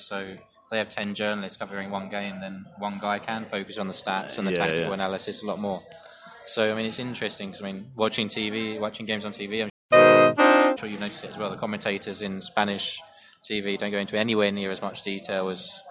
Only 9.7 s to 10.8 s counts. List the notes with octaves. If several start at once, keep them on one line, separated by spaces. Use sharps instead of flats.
G#2 B2 D#3 C5 D#5
C4 D4 D#4 F4 C5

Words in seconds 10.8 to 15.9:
sure you've noticed it as well. The commentators in Spanish TV don't go into anywhere near as much detail as